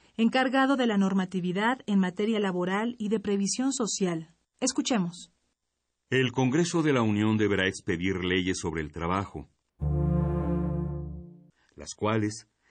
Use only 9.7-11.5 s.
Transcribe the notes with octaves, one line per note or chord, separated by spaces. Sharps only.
D2 D3 F3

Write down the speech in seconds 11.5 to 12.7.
las cuales